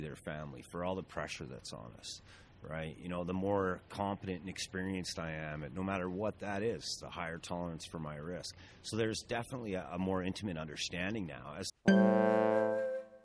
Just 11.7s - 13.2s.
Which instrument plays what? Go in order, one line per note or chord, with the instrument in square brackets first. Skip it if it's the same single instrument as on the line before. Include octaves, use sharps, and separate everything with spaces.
[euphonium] A2 [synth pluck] G3 G6 [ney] C5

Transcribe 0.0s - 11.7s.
their family, for all the pressure that's on us, right? You know, the more competent and experienced I am, at no matter what that is, the higher tolerance for my risk. So there's definitely a, a more intimate understanding now as